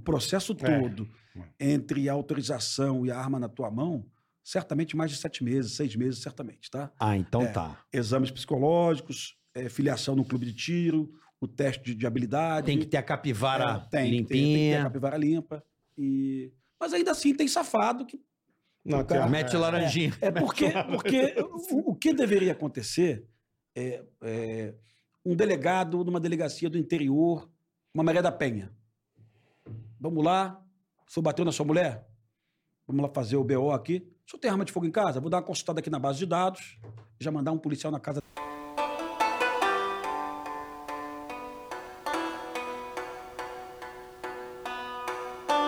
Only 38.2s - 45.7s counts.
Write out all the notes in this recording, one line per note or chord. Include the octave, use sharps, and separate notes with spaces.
D3
B3 D4
E4
A3 B3 A4
B3 B4
G3 B3 G4
D3
D3
D3
B3
B2
D4
B2 E4
B3
B2
B2
B2
B2
B3
B2
B2 D4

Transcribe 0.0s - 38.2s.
processo É. todo entre a autorização e a arma na tua mão, certamente mais de sete meses, seis meses, certamente, tá? Ah, então É. tá. Exames psicológicos, é, filiação no clube de tiro, o teste de, de habilidade. Tem que ter a capivara É, tem, tem, tem que ter a limpinha. capivara limpa. E... Mas ainda assim tem safado que Não, O cara- Mete laranjinha. é porque, porque o, o que deveria acontecer é, é um delegado numa delegacia do interior, uma Maria da Penha. Vamos lá, o senhor bateu na sua mulher? Vamos lá fazer o BO aqui. O senhor tem arma de fogo em casa? Vou dar uma consultada aqui na base de dados, já mandar um policial na casa